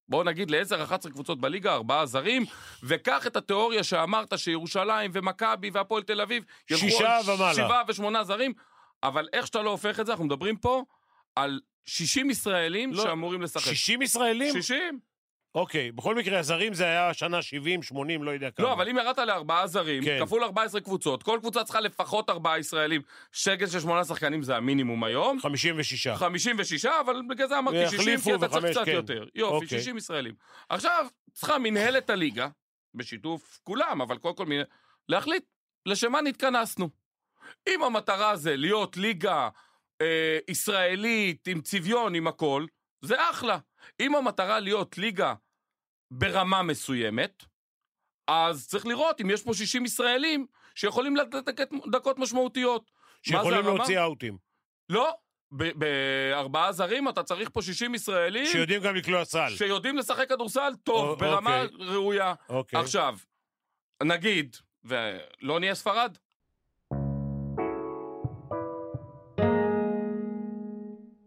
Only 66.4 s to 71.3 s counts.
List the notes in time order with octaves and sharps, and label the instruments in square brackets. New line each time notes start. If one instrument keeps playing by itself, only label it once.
[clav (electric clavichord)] C#2
C#4 E4 F#4 G#4 A4
E4 B4 D5
[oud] G#3 A#3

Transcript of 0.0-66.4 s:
בואו נגיד ל-10-11 קבוצות בליגה, ארבעה זרים, וקח את התיאוריה שאמרת שירושלים ומכבי והפועל תל אביב, שישה על ומעלה. שבעה ושמונה זרים, אבל איך שאתה לא הופך את זה, אנחנו מדברים פה על 60 ישראלים לא, שאמורים לשחק. 60 ישראלים? 60? אוקיי, בכל מקרה, הזרים זה היה שנה 70, 80, לא יודע כמה. לא, אבל אם ירדת לארבעה זרים, כן. כפול 14 קבוצות, כל קבוצה צריכה לפחות ארבעה ישראלים. שגל של שמונה שחקנים זה המינימום היום. 56. 56, אבל בגלל זה אמרתי 60, ויחליפו כי אתה צריך קצת כן. יותר. יופי, אוקיי. 60 ישראלים. עכשיו, צריכה מנהלת הליגה, בשיתוף כולם, אבל קודם כל, מנהל- להחליט לשם מה נתכנסנו. אם המטרה זה להיות ליגה אה, ישראלית, עם צביון, עם הכל, זה אחלה. אם המטרה להיות ליגה ברמה מסוימת, אז צריך לראות אם יש פה 60 ישראלים שיכולים לתת דקות- משמעותיות. שיכולים? להוציא אאוטים. לא, בארבעה זרים אתה צריך פה 60 ישראלים שיודעים גם לקלוע סל. שיודעים לשחק כדורסל טוב, או- ברמה אוקיי. ראויה. אוקיי. עכשיו, נגיד, ולא נהיה ספרד,